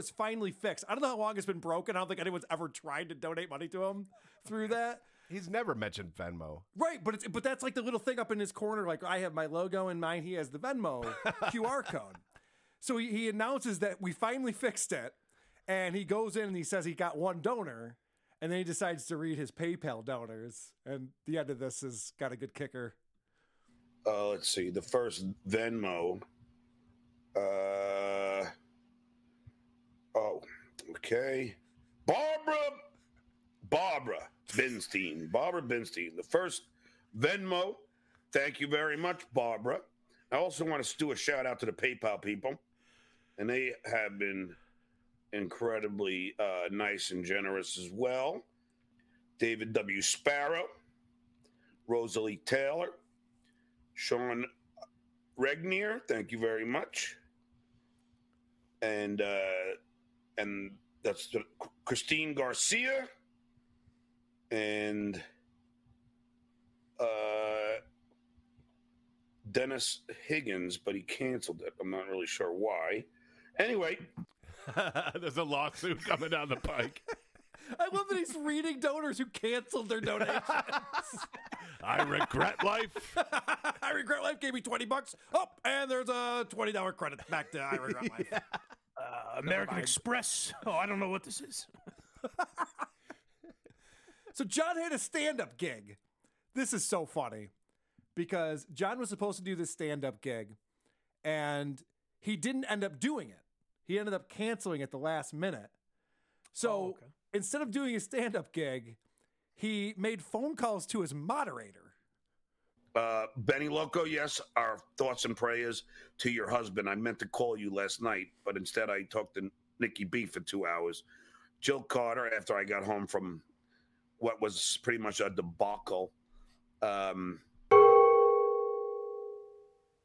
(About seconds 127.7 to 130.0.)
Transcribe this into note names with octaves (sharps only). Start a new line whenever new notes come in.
G#4 A#4 B4 G5 C#6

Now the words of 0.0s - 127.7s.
is finally fixed. I don't know how long it's been broken. I don't think anyone's ever tried to donate money to him through that. He's never mentioned Venmo. Right, but it's but that's like the little thing up in his corner. Like I have my logo in mine, he has the Venmo QR code. So he, he announces that we finally fixed it, and he goes in and he says he got one donor, and then he decides to read his PayPal donors. And the end of this has got a good kicker. Uh, let's see. The first Venmo. Uh, oh, okay. Barbara, Barbara Binstein. Barbara Binstein. The first Venmo. Thank you very much, Barbara. I also want to do a shout out to the PayPal people, and they have been incredibly uh, nice and generous as well. David W. Sparrow, Rosalie Taylor, Sean Regnier, thank you very much. And uh, and that's the, Christine Garcia and uh, Dennis Higgins, but he canceled it. I'm not really sure why. Anyway, there's a lawsuit coming down the pike. I love that he's reading donors who canceled their donations. I regret life. I regret life gave me 20 bucks. Oh, and there's a $20 credit back to I regret life. Uh, American. Express. Oh, I don't know what this is. So John had a stand-up gig. This is so funny because John was supposed to do this stand-up gig and he didn't end up doing it. He ended up canceling at the last minute. So oh, instead of doing a stand-up gig, he made phone calls to his moderator. Uh, Benny Loco, yes, our thoughts and prayers to your husband. I meant to call you last night, but instead I talked to Nikki B for two hours. Jill Carter, after I got home from what was pretty much a debacle. Um,